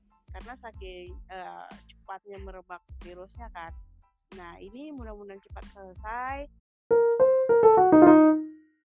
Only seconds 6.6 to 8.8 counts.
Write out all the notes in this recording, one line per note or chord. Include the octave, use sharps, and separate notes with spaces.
A#4
C5
A#4
A4
F#4
D#4
F4
D#4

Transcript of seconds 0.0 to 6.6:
karena saking uh, cepatnya merebak virusnya kan. Nah, ini mudah-mudahan cepat selesai,